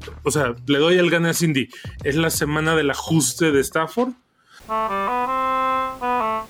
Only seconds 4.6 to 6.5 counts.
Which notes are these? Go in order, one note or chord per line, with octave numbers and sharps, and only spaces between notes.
A3
G3
B3
C4
B3
A3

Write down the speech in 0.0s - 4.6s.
o sea, le doy el gane a Cindy, es la semana del ajuste de Stafford,